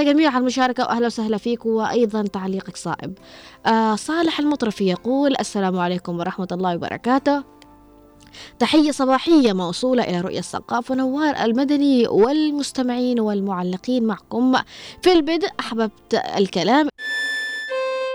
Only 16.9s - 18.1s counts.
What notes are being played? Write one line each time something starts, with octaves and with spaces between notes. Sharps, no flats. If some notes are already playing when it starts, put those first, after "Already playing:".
A6
C5